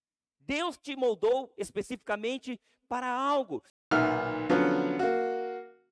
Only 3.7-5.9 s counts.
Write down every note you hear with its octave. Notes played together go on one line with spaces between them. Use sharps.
B1 A#2 D#3 E5 F#5 F6
D3 F3 F#3 B3 C#4
A#3 F#4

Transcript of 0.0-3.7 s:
Deus te moldou especificamente para algo.